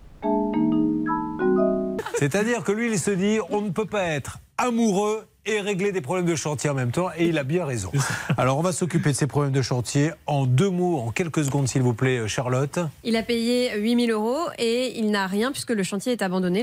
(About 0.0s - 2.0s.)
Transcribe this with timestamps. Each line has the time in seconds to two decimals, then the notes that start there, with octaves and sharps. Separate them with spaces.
0.23 G#3 A#3 D4 G#4 E5 A5
0.53 E3 A#3 D#4
0.72 D#4 G#4
1.06 A5 B5 E6 G#6
1.39 G3 C4 F#4
1.56 D#5 E5 D#6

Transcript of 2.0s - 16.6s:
C'est-à-dire que lui, il se dit, on ne peut pas être amoureux et régler des problèmes de chantier en même temps, et il a bien raison. Alors, on va s'occuper de ces problèmes de chantier en deux mots, en quelques secondes, s'il vous plaît, euh, Charlotte. Il a payé 8000 euros et il n'a rien puisque le chantier est abandonné.